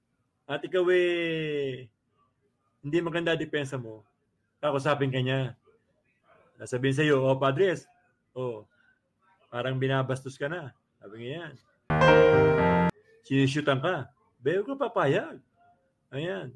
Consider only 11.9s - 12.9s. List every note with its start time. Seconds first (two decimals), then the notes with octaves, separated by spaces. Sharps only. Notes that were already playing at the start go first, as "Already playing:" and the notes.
Already playing: D#2
12.01 C5
12.08 D#3 A#4
12.33 C3
12.58 F2